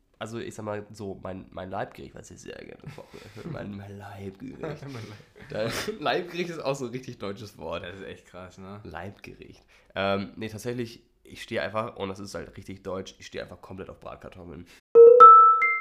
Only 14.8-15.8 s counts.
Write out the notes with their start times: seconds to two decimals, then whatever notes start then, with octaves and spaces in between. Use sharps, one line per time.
14.95 A#4
15.07 B4
15.20 E6
15.62 C7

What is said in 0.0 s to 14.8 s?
also ich sag mal so, mein, mein Leibgericht, was ich sehr gerne koche, mein, mein Leibgericht. Leibgericht ist auch so ein richtig deutsches Wort. Das ist echt krass, ne? Leibgericht. Ähm, nee, tatsächlich, ich stehe einfach, und das ist halt richtig deutsch, ich stehe einfach komplett auf Bratkartoffeln.